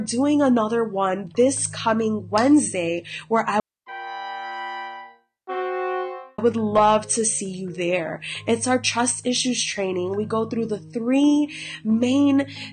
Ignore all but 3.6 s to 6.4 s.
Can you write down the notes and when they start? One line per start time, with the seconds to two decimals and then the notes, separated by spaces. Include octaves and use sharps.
3.88 A#2 G5 B5
5.49 C4 F#4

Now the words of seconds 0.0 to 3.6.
doing another one this coming Wednesday where I